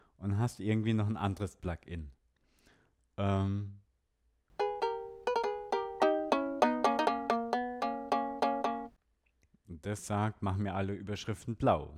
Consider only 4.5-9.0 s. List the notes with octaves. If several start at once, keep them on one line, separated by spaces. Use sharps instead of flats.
G#4 B4
G4 A#4
B4
A#4
G#4 B4
G4 A#4
D#4 G4
C#4 E4
B3 D#4
A#3 C#4
D#4
A#3 C#4
A#3
B3
A#3 C#4
A#3 C#4
A#3 C#4
A#3 C#4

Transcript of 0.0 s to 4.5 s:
und hast irgendwie noch ein anderes Plugin. Ähm,